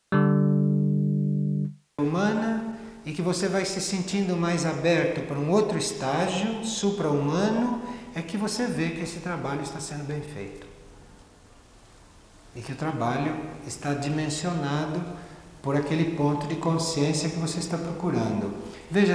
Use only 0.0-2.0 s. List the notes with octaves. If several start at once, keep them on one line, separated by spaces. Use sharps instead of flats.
D3 G3